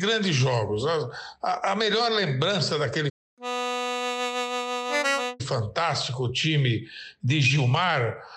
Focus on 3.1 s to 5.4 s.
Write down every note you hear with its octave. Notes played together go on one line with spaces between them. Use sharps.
B3
D4
C#4
B3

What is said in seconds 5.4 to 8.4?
fantástico time de Gilmar,